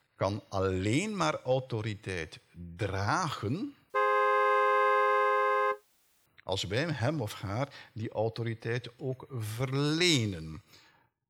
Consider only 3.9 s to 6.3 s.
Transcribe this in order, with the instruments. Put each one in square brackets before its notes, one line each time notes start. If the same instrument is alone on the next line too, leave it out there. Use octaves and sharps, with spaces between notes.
[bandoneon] G#4 C5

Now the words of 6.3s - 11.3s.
als wij hem of haar die autoriteit ook verlenen.